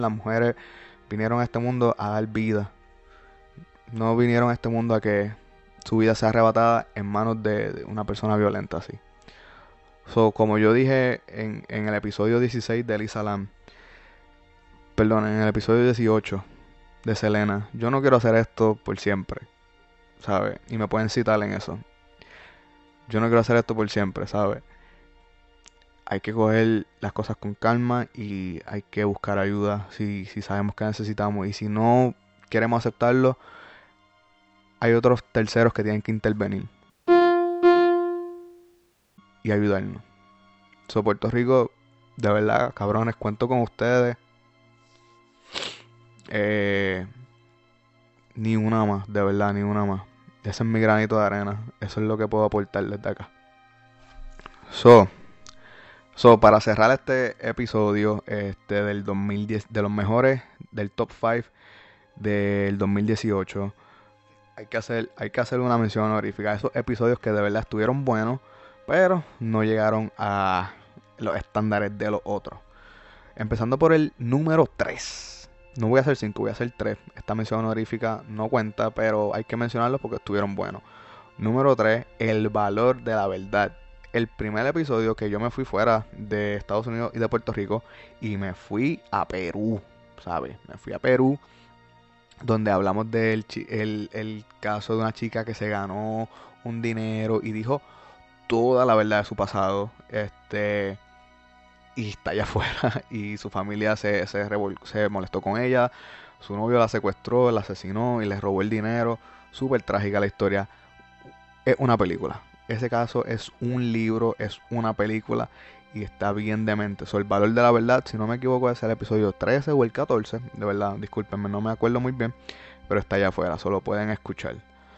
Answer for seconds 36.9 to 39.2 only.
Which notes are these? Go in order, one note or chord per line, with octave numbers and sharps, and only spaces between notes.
F4
F4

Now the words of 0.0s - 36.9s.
Las mujeres vinieron a este mundo a dar vida. No vinieron a este mundo a que su vida sea arrebatada en manos de una persona violenta así. So, como yo dije en, en el episodio 16 de Elisa Lam, perdón, en el episodio 18 de Selena, yo no quiero hacer esto por siempre, ¿sabes? Y me pueden citar en eso. Yo no quiero hacer esto por siempre, ¿sabes? Hay que coger las cosas con calma y hay que buscar ayuda si, si sabemos que necesitamos. Y si no queremos aceptarlo, hay otros terceros que tienen que intervenir